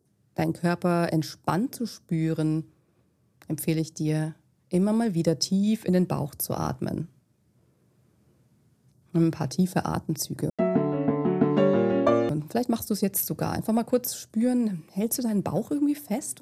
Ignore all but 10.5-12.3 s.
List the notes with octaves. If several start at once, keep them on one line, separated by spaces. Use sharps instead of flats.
F#3 E5
D3
C#4
D3
F#3
D3
G3 C#5
A#2
C#4
A#2 D5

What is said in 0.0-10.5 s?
deinen Körper entspannt zu spüren, empfehle ich dir, immer mal wieder tief in den Bauch zu atmen. Ein paar tiefe Atemzüge.